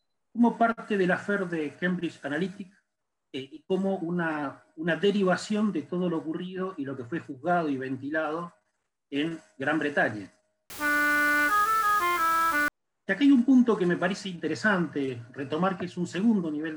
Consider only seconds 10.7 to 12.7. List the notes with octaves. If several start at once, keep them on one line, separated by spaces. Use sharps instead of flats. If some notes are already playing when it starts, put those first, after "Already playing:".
D4
G#4
A4
G#4
F4
E4
D4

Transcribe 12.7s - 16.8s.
Y acá hay un punto que me parece interesante retomar, que es un segundo nivel